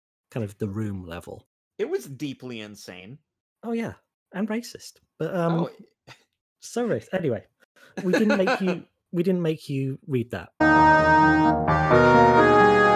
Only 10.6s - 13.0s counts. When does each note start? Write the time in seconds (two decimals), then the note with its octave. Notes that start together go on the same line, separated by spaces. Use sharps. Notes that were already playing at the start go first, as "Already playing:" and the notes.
Already playing: E1 D#3 A#3 D#4
10.76 D#2
10.99 E1
11.22 D#3
11.45 A#3
11.68 D#2 G4
11.91 B2 A#4
12.14 A#3
12.37 D#4 G#4
12.60 G3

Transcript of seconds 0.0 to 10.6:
kind of the room level. It was deeply insane. Oh yeah, and racist. But um, oh, so racist. Anyway, we didn't make you. We didn't make you read that.